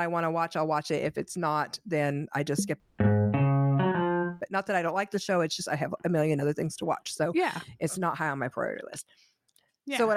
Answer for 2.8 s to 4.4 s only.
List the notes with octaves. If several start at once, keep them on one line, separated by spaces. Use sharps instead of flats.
G#2
C#3
F#3
F3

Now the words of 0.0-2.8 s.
I want to watch, I'll watch it. If it's not, then I just skip